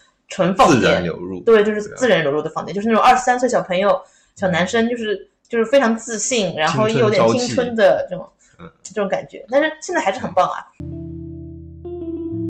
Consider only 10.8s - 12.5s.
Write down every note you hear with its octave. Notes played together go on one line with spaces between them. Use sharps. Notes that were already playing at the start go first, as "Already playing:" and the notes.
Already playing: E2 C3 E3 D4 E4
E4
F4
E4
E4
A2 F3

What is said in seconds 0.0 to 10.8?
纯放自电，然流入，对，就是自然流入的放电，就是那种二十三岁小朋友、小男生，就是就是非常自信，然后又有点青春的这种嗯这种感觉。但是现在还是很棒啊。